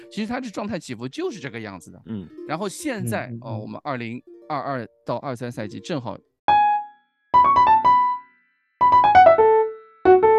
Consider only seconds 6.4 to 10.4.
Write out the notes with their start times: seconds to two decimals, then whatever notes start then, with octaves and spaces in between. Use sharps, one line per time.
6.48 G#5
7.34 B5
7.44 C#6
7.56 B5
7.67 A5
7.85 B5
8.81 B5
8.92 B5
9.04 G#5
9.15 F#5
9.26 E5
9.38 A4
10.05 F#4
10.23 A4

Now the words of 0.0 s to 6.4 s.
其实它这状态起伏就是这个样子的。嗯，然后现在哦，嗯我们二零二二到二三赛季正好